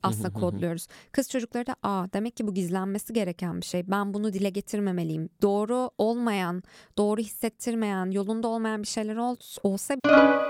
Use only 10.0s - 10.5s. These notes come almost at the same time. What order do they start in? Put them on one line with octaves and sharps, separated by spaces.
D4 D#5 C#4 B4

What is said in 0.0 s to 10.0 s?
aslında hı hı kodluyoruz. Kız çocukları da aa demek ki bu gizlenmesi gereken bir şey. Ben bunu dile getirmemeliyim. Doğru olmayan, doğru hissettirmeyen, yolunda olmayan bir şeyler ol, olsa